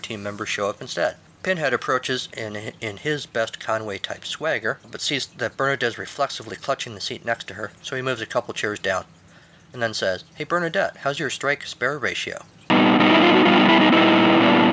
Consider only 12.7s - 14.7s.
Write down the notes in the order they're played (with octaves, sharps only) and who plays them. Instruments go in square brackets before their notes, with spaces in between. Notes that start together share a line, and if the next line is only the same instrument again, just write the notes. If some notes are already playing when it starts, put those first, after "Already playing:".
Already playing: [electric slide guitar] A#2 G3 B3 D#4
A#2 G3 B3 D#4
E4
F4
F#4
A#2 G3 B3 D#4 F4
D#4
E4
D#4
A#2 G3 B3 D#4 E4
A#2 G3 B3 D4